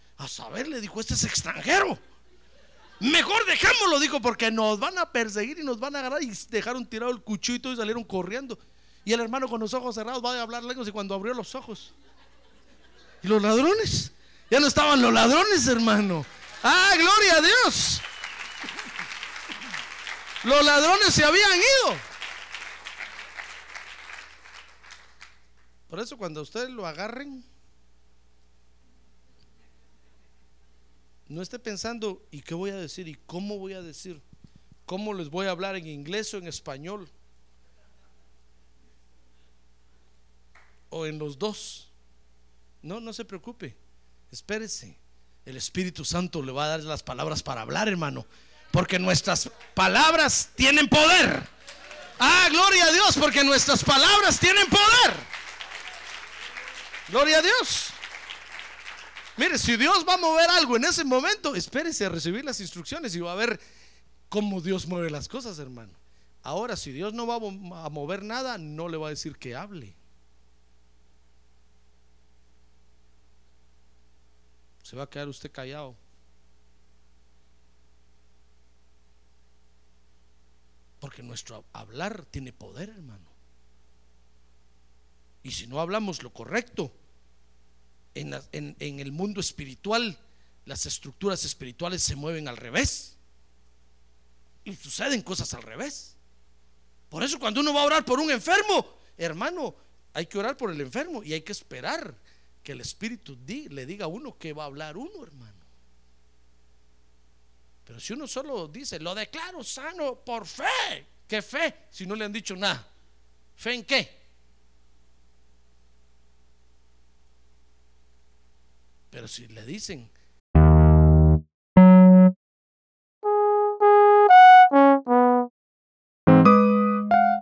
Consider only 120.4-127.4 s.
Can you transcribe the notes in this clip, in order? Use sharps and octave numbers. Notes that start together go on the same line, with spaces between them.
D#2
F#3
G#4
G#4
F#5
C#4
B3
G#2 E3 C4
G#3 B4 D6 D#6
F5 F#5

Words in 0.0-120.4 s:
A saber, le dijo, este es extranjero. Mejor dejámoslo, dijo, porque nos van a perseguir y nos van a agarrar. Y dejaron tirado el cuchito y salieron corriendo. Y el hermano con los ojos cerrados va a hablar lenguas y cuando abrió los ojos. Y los ladrones. Ya no estaban los ladrones, hermano. Ah, gloria a Dios. Los ladrones se habían ido. Por eso cuando ustedes lo agarren, No esté pensando, ¿y qué voy a decir? ¿Y cómo voy a decir? ¿Cómo les voy a hablar en inglés o en español? O en los dos. No, no se preocupe. Espérese. El Espíritu Santo le va a dar las palabras para hablar, hermano. Porque nuestras palabras tienen poder. Ah, gloria a Dios, porque nuestras palabras tienen poder. Gloria a Dios. Mire, si Dios va a mover algo en ese momento, espérese a recibir las instrucciones y va a ver cómo Dios mueve las cosas, hermano. Ahora, si Dios no va a mover nada, no le va a decir que hable. Se va a quedar usted callado. Porque nuestro hablar tiene poder, hermano. Y si no hablamos lo correcto, en, el mundo espiritual las estructuras espirituales se mueven al revés. Y suceden cosas al revés. Por eso cuando uno va a orar por un enfermo, hermano, hay que orar por el enfermo y hay que esperar que el Espíritu le diga a uno que va a hablar uno, hermano. Pero si uno solo dice, lo declaro sano por fe, ¿qué fe? Si no le han dicho nada. ¿Fe en qué? Pero si le dicen,